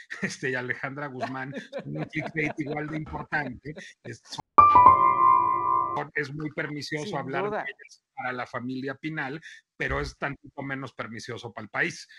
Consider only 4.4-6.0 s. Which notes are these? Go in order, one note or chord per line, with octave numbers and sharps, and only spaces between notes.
D6
B5
C6